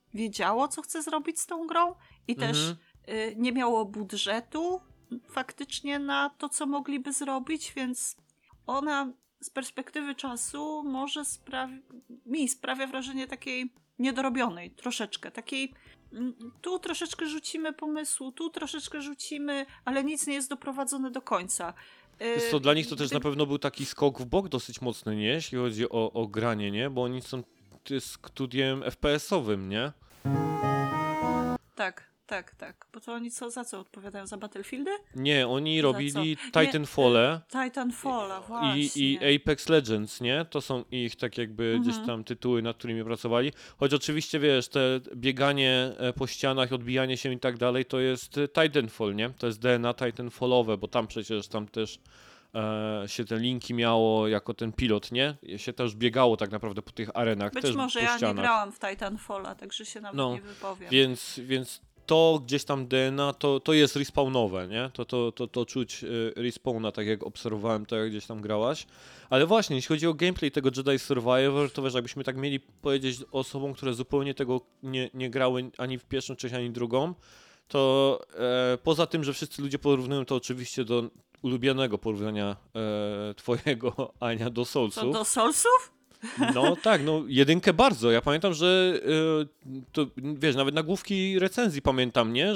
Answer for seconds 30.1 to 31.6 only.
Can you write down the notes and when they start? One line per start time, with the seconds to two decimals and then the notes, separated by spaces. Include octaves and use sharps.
30.25 C#3
30.34 D#3 G#4
30.63 C#3 D#5
30.91 D#3 D#4
31.21 E2 E3 B3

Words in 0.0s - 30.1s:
wiedziało, co chce zrobić z tą grą i też Mhm. y, nie miało budżetu faktycznie na to, co mogliby zrobić, więc ona z perspektywy czasu może sprawi- mi sprawia wrażenie takiej niedorobionej troszeczkę, takiej mm, tu troszeczkę rzucimy pomysłu, tu troszeczkę rzucimy, ale nic nie jest doprowadzone do końca. Y, Wiesz co, dla nich to też na pewno był taki skok w bok dosyć mocny, nie? Jeśli chodzi o, o granie, nie? Bo oni są studiem FPS-owym, nie?